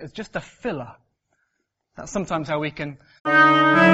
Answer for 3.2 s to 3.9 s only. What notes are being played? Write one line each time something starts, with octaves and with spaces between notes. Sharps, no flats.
D3 D#4
F#3 E4